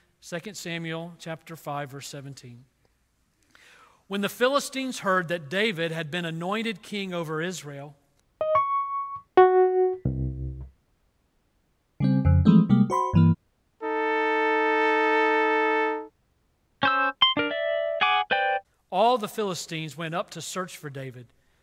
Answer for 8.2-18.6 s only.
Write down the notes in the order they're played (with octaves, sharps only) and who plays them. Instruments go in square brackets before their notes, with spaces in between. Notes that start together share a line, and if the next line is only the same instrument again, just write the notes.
[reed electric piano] D#5
C#6
F#4
C2
[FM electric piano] C#3 G3 C4
F2 C#3
E3 F3 G#3 A3 C4
C3 G3 G#3 A#3
F#4 C5 B5 C6
G2 E3 A#3
[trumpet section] D#4 A4
[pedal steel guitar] C#4 C5 E6
C6
D4 A#4
D5 E5
G#4 F#5 G#5 D6
B4 C5 D5 G5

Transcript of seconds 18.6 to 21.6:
all the Philistines went up to search for David.